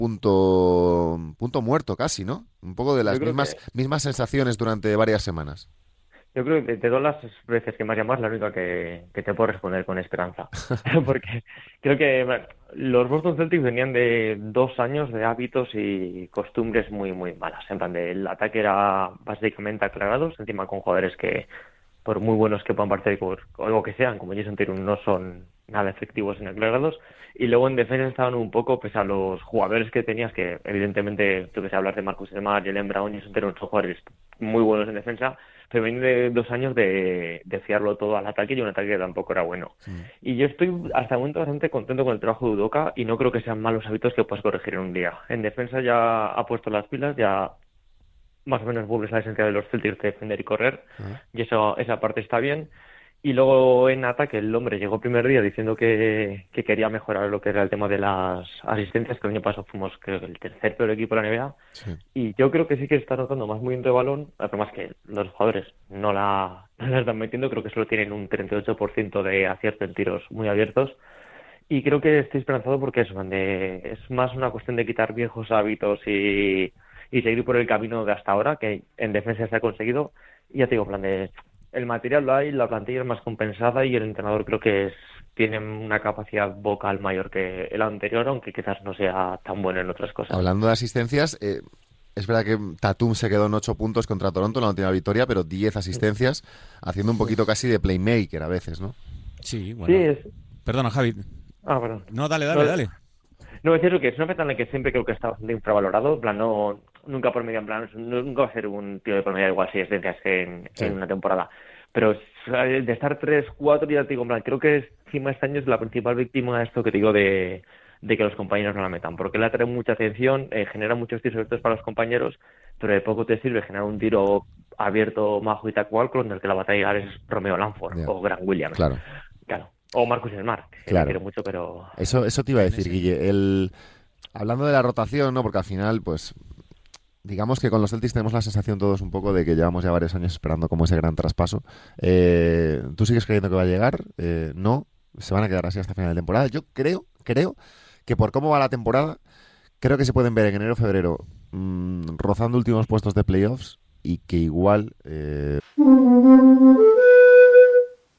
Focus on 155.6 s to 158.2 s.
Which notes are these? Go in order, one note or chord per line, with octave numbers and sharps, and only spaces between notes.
D4
C4
C4
B3
C4
C4
C4
A4
B4